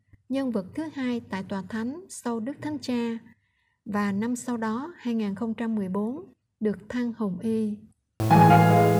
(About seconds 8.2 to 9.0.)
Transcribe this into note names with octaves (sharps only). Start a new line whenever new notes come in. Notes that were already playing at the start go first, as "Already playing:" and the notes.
Already playing: A2
E3 G#3 G#5
A2 F5
E3 G#3